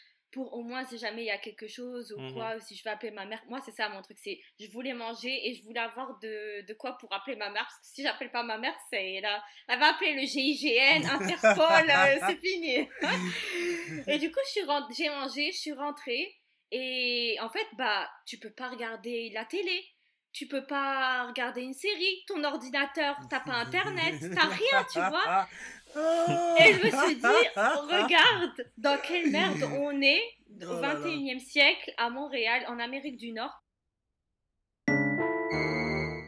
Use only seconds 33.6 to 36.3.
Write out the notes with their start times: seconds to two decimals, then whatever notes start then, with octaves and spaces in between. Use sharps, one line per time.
34.88 C#3 G#3 D4 B6
35.18 E4 F4 A4 B5
35.49 D#2 C7 C#7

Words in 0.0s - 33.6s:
pour au moins si jamais il y a quelque chose ou mhm. quoi, ou si je veux appeler ma mère. Moi, c'est ça mon truc, c'est je voulais manger et je voulais avoir de, de quoi pour appeler ma mère, parce que si j'appelle pas ma mère, c'est là, elle va appeler le GIGN, Interpol, euh, c'est fini. et du coup, j'ai mangé, je suis rentrée et en fait, bah, tu peux pas regarder la télé. Tu peux pas regarder une série, ton ordinateur, t'as pas internet, t'as rien, tu vois. Et je me suis dit, regarde dans quelle merde on est au 21e siècle à Montréal, en Amérique du Nord.